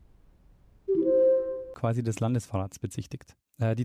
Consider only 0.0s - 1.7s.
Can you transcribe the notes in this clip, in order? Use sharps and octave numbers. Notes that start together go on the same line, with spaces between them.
G4
E4
C5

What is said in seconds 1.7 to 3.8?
quasi des Landesverrats bezichtigt. Äh, die